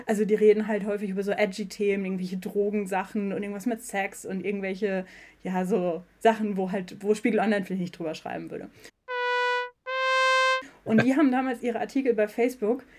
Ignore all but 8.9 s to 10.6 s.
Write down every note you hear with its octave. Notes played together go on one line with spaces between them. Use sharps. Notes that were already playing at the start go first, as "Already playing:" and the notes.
B4
C5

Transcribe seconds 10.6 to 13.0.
Und die haben damals ihre Artikel bei Facebook